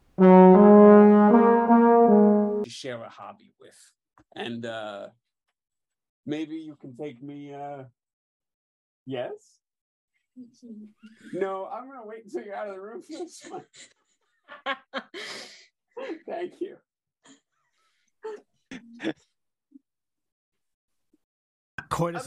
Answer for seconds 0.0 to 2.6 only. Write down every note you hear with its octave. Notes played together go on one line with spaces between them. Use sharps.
F#3
G#3
A#3
A#3
G#3